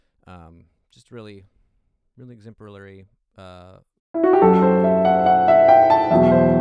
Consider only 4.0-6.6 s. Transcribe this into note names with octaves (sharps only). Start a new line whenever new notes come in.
E4
F#4
G4
F#2 F#3 A4
C5
E5
F#5
F#5
E5
G5
A5
E2 B2 F#3 E5
C5